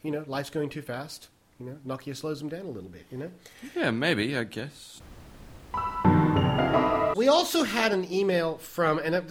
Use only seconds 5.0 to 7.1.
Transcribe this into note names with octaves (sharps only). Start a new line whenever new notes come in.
B5 E6
G2 B2 D#3 F3
A#1 C#3 C4 F7
C4 E4 F#4 D#5 F5
D#4 A4 D#5 E5 B5 D6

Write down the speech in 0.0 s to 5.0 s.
You know, life's going too fast. You know, Nokia slows them down a little bit. You know. yeah, maybe I guess.